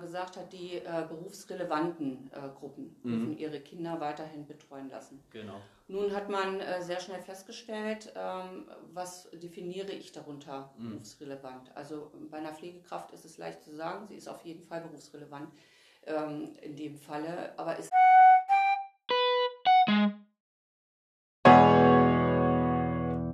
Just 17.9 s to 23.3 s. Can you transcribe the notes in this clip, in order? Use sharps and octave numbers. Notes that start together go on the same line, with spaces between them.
F#5
G5
B4
F#5
G#3
E2 B2 G#3 B3 G#4 C#5